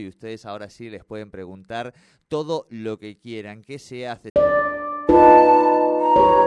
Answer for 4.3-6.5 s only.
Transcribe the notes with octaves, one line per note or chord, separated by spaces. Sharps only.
D5
D#4 F4 B4 A5
A#5
G4 B4 C#5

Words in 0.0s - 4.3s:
y ustedes ahora sí les pueden preguntar todo lo que quieran. ¿Qué se hace?